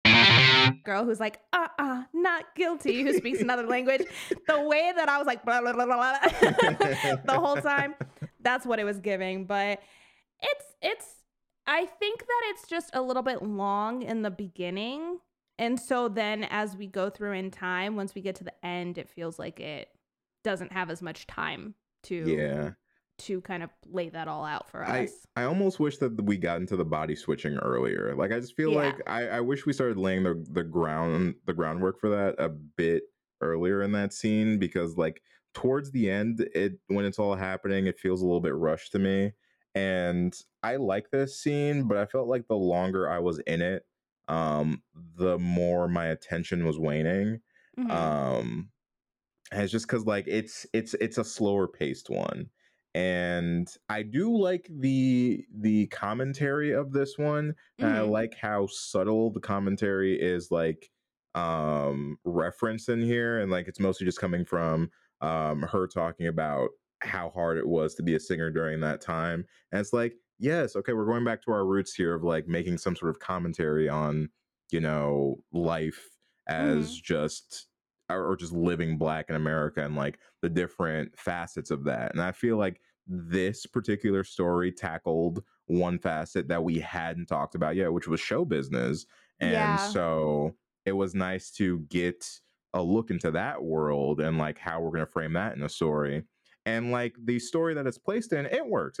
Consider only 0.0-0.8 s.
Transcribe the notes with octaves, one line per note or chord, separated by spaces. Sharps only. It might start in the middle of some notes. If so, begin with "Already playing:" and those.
A2
A#2
G3
A#2
C3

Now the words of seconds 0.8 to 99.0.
girl who's like, uh uh not guilty, who speaks another language. The way that I was like, blah, blah, blah, blah, blah, the whole time, that's what it was giving. But it's, it's, I think that it's just a little bit long in the beginning. And so then as we go through in time, once we get to the end, it feels like it doesn't have as much time to yeah to kind of lay that all out for I, us. I almost wish that we got into the body switching earlier. Like I just feel Yeah. like I, I wish we started laying the the ground the groundwork for that a bit earlier in that scene because like towards the end it when it's all happening it feels a little bit rushed to me and I like this scene but I felt like the longer I was in it um the more my attention was waning Mhm. um and it's just because like it's it's it's a slower paced one. And i do like the the commentary of this one and i like how subtle the commentary is like um reference in here and like it's mostly just coming from um her talking about how hard it was to be a singer during that time. And it's like yes okay we're going back to our roots here of like making some sort of commentary on you know life as mm-hmm. just or or just living black in America and like the different facets of that. And I feel like this particular story tackled one facet that we hadn't talked about yet, which was show business. And Yeah. so it was nice to get a look into that world and like how we're going to frame that in a story. And like the story that it's placed in, it works.